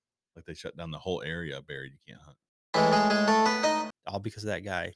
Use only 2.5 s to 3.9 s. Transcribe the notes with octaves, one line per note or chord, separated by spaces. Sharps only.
A2 E3 G#3 E4
G#3 G#4
G#3 G#4
A3 A4
B3 B4
D#4 D#5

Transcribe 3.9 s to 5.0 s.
all because of that guy.